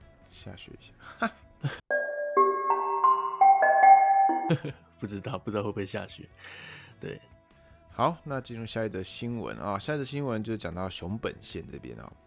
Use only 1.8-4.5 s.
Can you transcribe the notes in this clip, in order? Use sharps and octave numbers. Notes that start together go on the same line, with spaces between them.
D5
G4
A#5
C6
G5
D#5
G5
E4